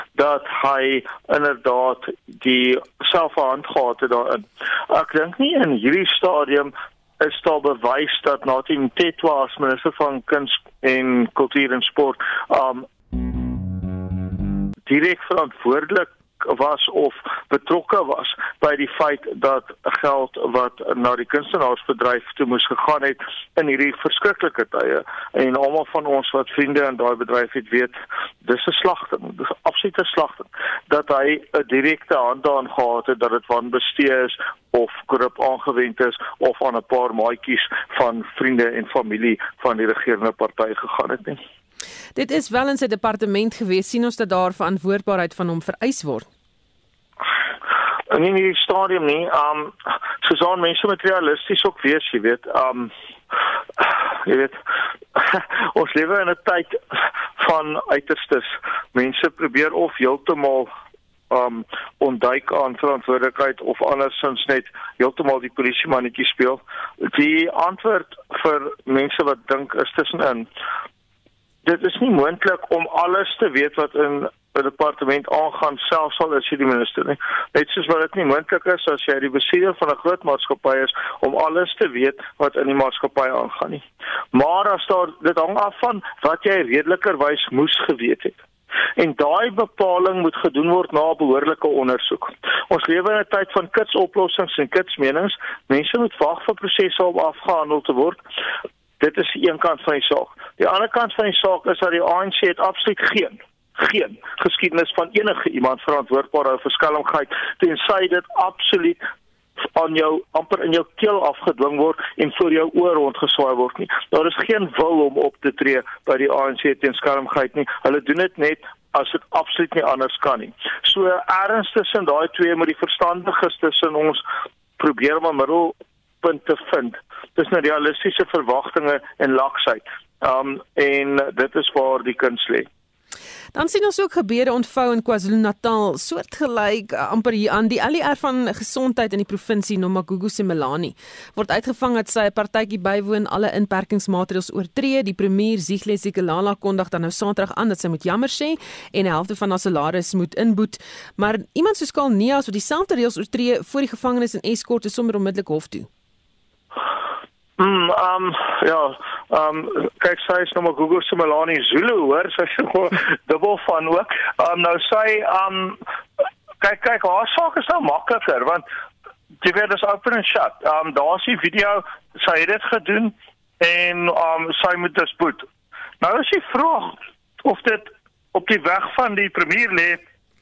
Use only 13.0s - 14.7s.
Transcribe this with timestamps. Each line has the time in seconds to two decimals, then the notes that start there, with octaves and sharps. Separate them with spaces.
13.13 B1 B2
13.34 B1 B2
13.55 F#2
13.83 F#2
14.11 F#2
14.32 F#2
14.39 G1 G2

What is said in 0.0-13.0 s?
dat hy inderdaad die selfhand gehad het daarin. Ek dink nie in hierdie stadium is daar bewys dat Natim Tetwa as minister van kuns en kultuur en sport um